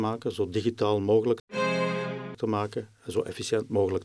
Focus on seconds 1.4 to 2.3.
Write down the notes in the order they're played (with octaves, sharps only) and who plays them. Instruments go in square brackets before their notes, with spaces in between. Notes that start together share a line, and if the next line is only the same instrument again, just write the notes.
[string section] C3 F3 G#3 C5